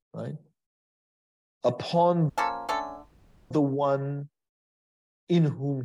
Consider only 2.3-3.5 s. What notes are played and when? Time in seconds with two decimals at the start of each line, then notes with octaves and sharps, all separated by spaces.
2.38 F3 A#3 C#4 A4
2.69 D3 A3 C#4 A4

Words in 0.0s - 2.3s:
right? Upon